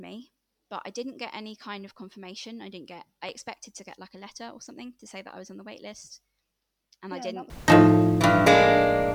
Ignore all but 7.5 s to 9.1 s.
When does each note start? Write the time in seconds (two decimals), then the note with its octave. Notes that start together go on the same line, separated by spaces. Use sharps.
7.68 A2 F3 D#4
8.21 G2 E3
8.46 G#3 A#3 D4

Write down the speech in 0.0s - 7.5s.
me, but I didn't get any kind of confirmation. I didn't get. I expected to get like a letter or something to say that I was on the wait list and yeah, I didn't